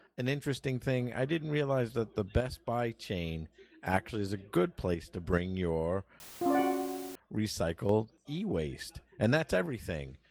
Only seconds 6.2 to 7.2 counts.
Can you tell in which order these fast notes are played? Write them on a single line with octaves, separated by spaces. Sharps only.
F4 C#4 D5 F#5 F#4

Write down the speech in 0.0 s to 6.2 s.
an interesting thing. I didn't realize that the Best Buy chain actually is a good place to bring your